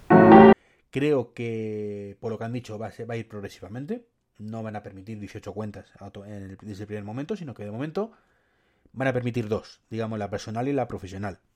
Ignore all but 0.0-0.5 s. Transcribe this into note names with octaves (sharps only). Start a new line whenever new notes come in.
A2 F#3 A3 F#4
G4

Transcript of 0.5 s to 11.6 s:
Creo que, por lo que han dicho, va a, ir progresivamente. No van a permitir 18 cuentas desde el primer momento, sino que de momento van a permitir dos, digamos la personal y la profesional.